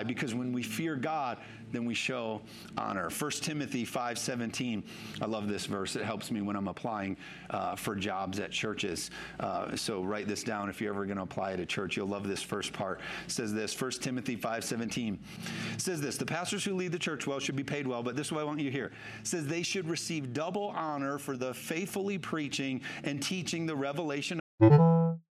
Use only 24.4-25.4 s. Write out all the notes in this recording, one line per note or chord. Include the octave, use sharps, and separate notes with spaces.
A2
D3
E3